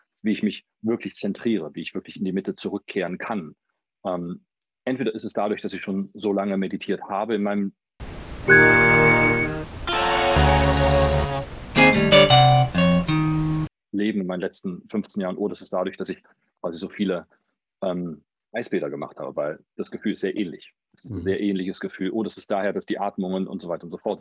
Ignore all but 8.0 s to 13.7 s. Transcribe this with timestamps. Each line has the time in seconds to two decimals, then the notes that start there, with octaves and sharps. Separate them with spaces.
8.48 A#2 D#3 G4 F#6 G#6 C#7
9.89 F4 A4 C#5 F#5 A#5
10.36 D2 C#3
11.76 D#2 A#3 C4 G#4 G#5
11.93 D#2 A#2 G3 A3
12.12 D3 G3 C#5 D5
12.30 C3 D5 F#5
12.75 F2 C#5
13.08 D#3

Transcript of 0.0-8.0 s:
wie ich mich wirklich zentriere, wie ich wirklich in die Mitte zurückkehren kann. Ähm, entweder ist es dadurch, dass ich schon so lange meditiert habe in meinem